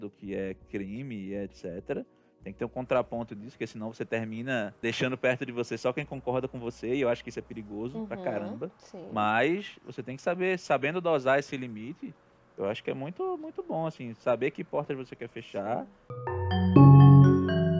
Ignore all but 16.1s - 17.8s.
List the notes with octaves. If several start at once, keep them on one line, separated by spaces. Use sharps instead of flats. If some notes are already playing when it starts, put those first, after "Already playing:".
Already playing: B2
F#2
F#3
C#3 C#4
F#3
F#4
E3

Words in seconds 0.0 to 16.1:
Do que é crime e etc. Tem que ter um contraponto disso, porque senão você termina deixando perto de você só quem concorda com você, e eu acho que isso é perigoso pra Uhum, caramba. Sim. Mas você tem que saber, sabendo dosar esse limite, eu acho que é muito, muito bom, assim, saber que portas você quer fechar